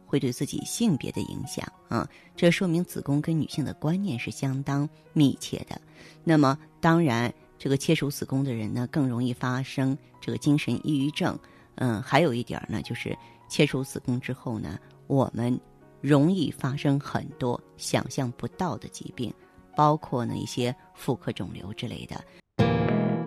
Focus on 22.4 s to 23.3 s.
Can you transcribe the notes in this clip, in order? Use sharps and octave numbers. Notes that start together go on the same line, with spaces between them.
D2 A2 C3 E3 A#3
B2 G#3 A3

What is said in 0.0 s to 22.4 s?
会对自己性别的影响啊，这说明子宫跟女性的观念是相当密切的。那么，当然。这个切除子宫的人呢，更容易发生这个精神抑郁症。嗯，还有一点呢，就是切除子宫之后呢，我们容易发生很多想象不到的疾病，包括呢一些妇科肿瘤之类的。